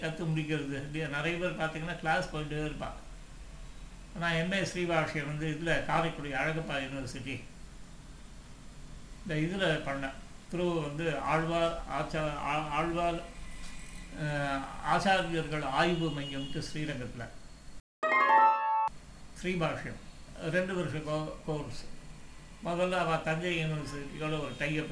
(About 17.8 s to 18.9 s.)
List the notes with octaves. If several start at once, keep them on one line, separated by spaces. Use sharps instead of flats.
D#5
C6
C#5
A5
E6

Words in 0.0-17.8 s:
கற்று முடிக்கிறது? இல்லையா நிறைய பேர் பார்த்தீங்கன்னா கிளாஸ் போயிட்டே இருப்பான். நான் எம்ஏ ஸ்ரீபாஷியம் வந்து இதில் காரைக்குடி அழகப்பா யூனிவர்சிட்டி இந்த இதில் பண்ணேன் த்ரூ வந்து ஆழ்வார் ஆச்சா ஆ- ஆழ்வார் ஆச்சாரியர்கள் ஆய்வு மையம்ட்டு ஸ்ரீரங்கத்தில்.